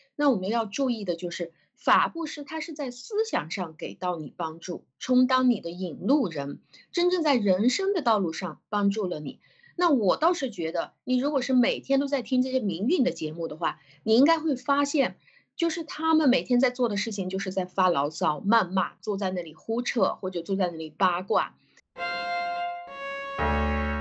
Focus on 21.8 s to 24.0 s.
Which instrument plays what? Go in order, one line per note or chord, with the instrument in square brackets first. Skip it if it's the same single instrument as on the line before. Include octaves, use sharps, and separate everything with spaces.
[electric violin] C5 F5
C#5
[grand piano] D2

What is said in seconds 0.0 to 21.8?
那我们要注意的就是，法布施它是在思想上给到你帮助，充当你的引路人，真正在人生的道路上帮助了你。那我倒是觉得，你如果是每天都在听这些民运的节目的话，你应该会发现。就是他们每天在做的事情，就是在发牢骚、谩骂，坐在那里胡扯，或者坐在那里八卦。